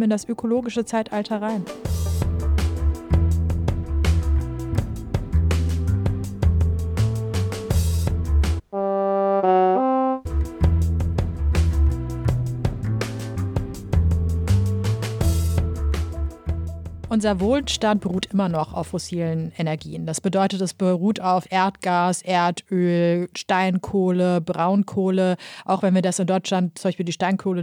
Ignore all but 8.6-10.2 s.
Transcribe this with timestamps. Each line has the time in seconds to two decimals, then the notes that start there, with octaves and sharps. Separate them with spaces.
8.74 G3
9.43 F#3
9.77 C4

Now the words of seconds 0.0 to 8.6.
in das ökologische Zeitalter rein.